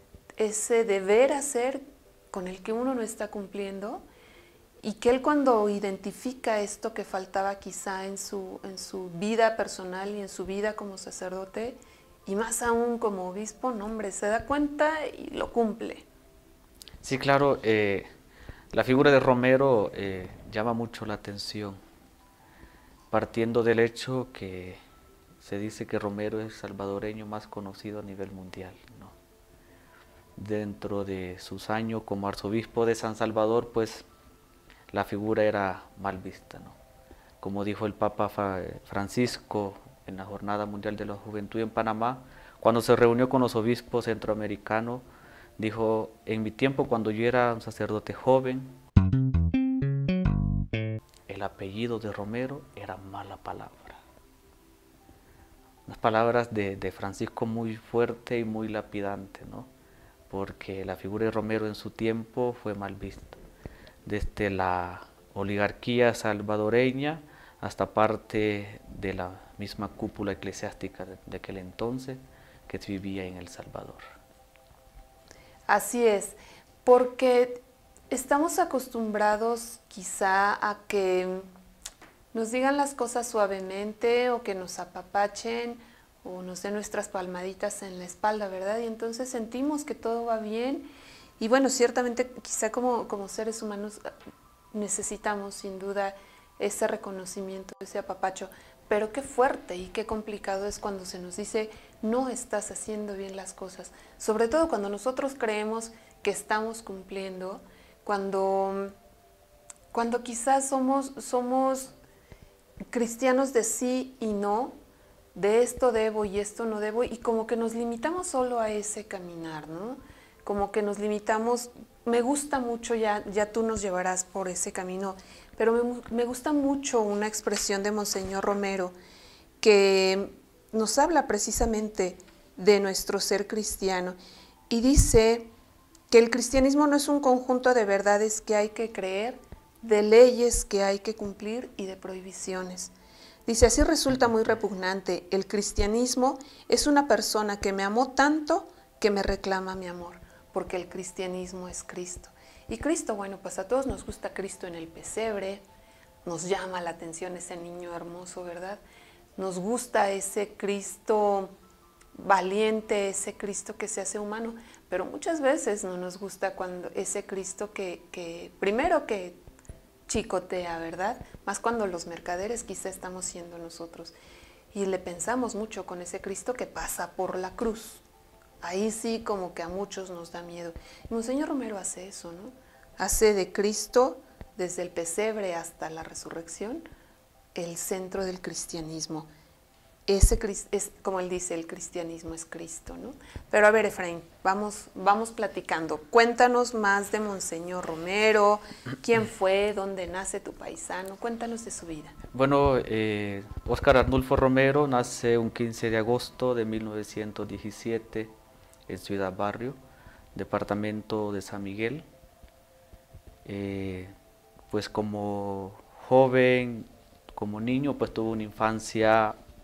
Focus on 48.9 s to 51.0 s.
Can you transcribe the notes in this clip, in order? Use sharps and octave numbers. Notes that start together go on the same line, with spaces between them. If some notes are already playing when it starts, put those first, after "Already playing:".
F#2
C3
E2
C4
C#3
F#3
G1
A2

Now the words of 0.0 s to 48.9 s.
ese deber hacer con el que uno no está cumpliendo y que él cuando identifica esto que faltaba quizá en su, en su vida personal y en su vida como sacerdote, y más aún como obispo, no hombre, se da cuenta y lo cumple. Sí, claro, eh, la figura de Romero eh, llama mucho la atención, partiendo del hecho que se dice que Romero es el salvadoreño más conocido a nivel mundial. ¿no? Dentro de sus años como arzobispo de San Salvador, pues la figura era mal vista. ¿no? Como dijo el Papa Francisco en la Jornada Mundial de la Juventud en Panamá, cuando se reunió con los obispos centroamericanos, dijo, en mi tiempo cuando yo era un sacerdote joven,